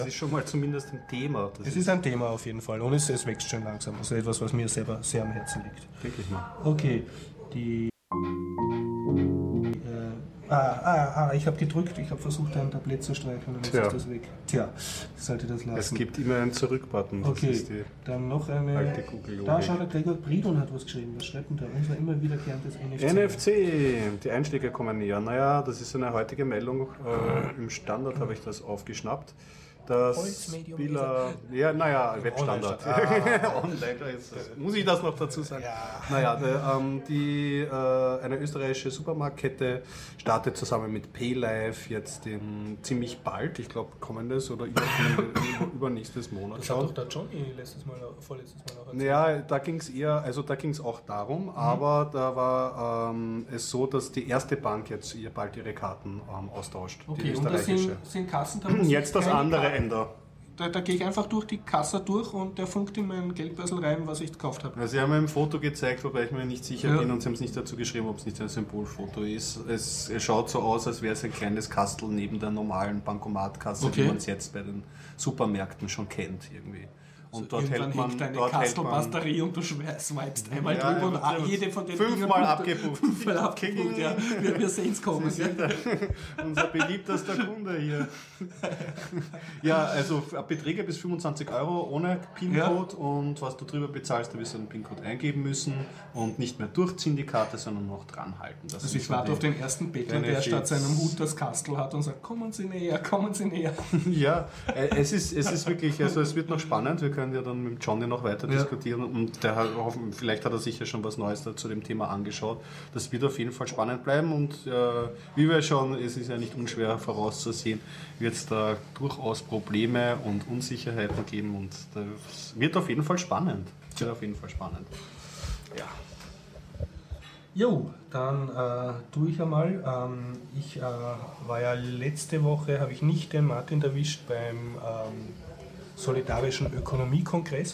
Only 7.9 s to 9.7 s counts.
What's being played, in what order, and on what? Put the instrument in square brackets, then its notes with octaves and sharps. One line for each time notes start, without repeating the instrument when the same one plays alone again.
[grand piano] F#2 F3 C6
A#2 F3 A#5
F#2 C#3 F3
A#2 F3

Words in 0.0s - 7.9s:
Es ist schon mal zumindest ein Thema. Es ist ein Thema auf jeden Fall und es, es wächst schon langsam. Also etwas, was mir selber sehr am Herzen liegt. Wirklich mal. Okay, die